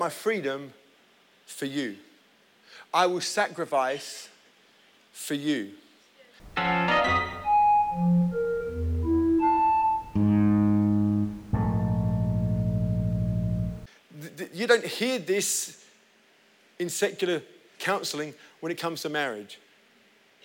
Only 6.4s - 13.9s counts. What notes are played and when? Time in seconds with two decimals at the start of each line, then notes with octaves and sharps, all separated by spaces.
6.57 F3 C#4 A4 F#5
6.88 B3 D#4 D5 D#5 F5 A#5
7.04 F2 F#3 C4 D#6 B6
7.45 G#5
7.92 F3
8.33 A#4
8.70 E2
9.05 E4
9.41 A5
10.15 G#2
11.53 A#1 G#2 D3 A3